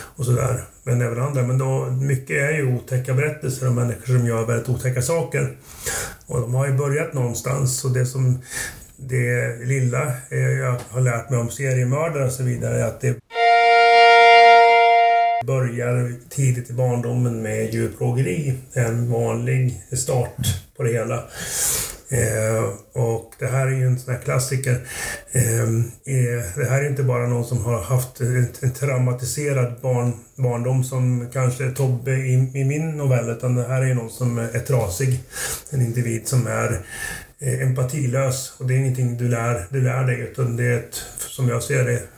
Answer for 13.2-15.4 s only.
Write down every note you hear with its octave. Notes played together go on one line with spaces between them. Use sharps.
A#4 F5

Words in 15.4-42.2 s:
börjar tidigt i barndomen med djurplågeri. En vanlig start på det hela. Eh, och det här är ju en sån här klassiker. Eh, eh, det här är inte bara någon som har haft en, en traumatiserad barn, barndom som kanske Tobbe i, i min novell, utan det här är någon som är trasig. En individ som är empatilös och det är ingenting du lär, du lär dig utan det är ett, som jag ser det,